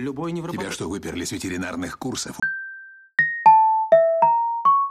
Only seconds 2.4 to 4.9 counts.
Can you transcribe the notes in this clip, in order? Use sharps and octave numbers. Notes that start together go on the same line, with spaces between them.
G6
A#6
A5
E5
A#5
C#6